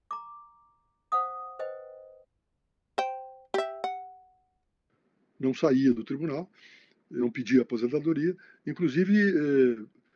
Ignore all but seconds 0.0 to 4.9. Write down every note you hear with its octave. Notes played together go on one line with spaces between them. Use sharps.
A#5 D6
C5 F5 F#5 D#6
B4 C5 D#5 G5
C5 G5
G4 E5
F#5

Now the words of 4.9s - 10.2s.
Não saía do tribunal, não pedia aposentadoria, inclusive eh,